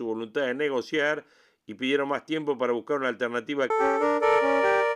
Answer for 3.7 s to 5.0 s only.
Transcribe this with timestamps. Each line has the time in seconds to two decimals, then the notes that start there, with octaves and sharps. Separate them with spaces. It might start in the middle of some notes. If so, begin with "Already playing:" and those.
Already playing: A4
3.79 C#4 G4
4.00 D4 A#4
4.21 A4 A#4 D5
4.42 C#4
4.63 G4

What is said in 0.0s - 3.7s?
su voluntad de negociar y pidieron más tiempo para buscar una alternativa